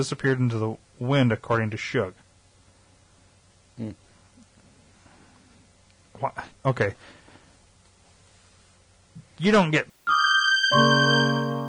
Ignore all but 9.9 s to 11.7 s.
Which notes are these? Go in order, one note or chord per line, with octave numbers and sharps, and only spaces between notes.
D6 D#6 F6 G6
C#3 A#3 D5 C6 C#6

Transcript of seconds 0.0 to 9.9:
disappeared into the wind, according to Suge. Hmm. Okay. You don't get